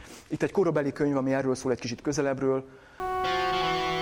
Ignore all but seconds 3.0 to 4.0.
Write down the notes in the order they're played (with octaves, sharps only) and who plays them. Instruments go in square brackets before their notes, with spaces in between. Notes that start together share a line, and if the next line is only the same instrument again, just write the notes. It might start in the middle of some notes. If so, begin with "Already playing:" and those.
Already playing: [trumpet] F#4
[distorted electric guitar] F3
F3
E3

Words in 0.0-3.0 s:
Itt egy korabeli könyv, ami erről szól egy kicsit közelebbről,